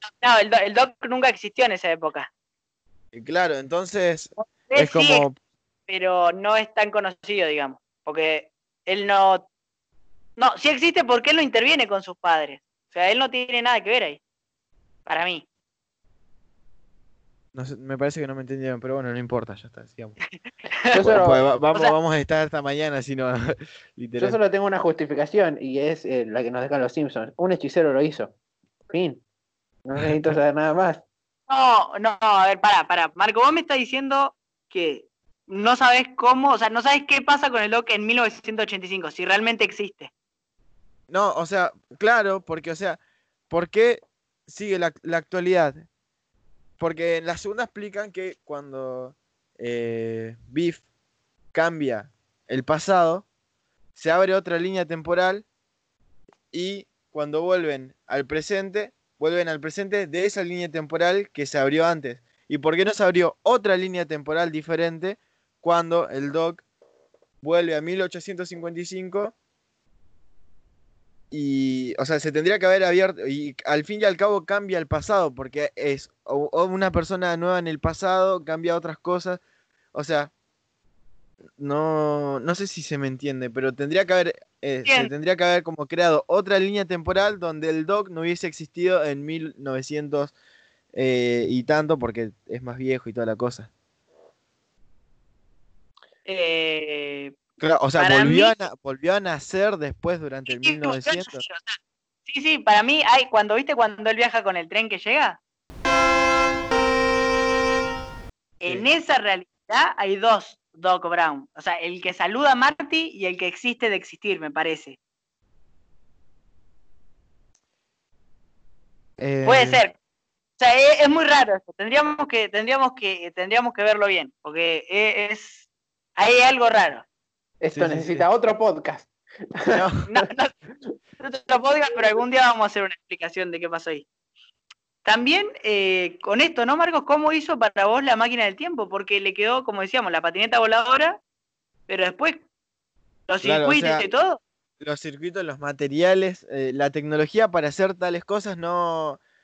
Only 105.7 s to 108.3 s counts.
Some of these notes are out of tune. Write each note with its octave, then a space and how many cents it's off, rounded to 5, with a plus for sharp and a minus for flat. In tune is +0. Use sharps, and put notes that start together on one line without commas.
C#4 -45 E4 +45 C5 +0
C4 +0 A#4 +0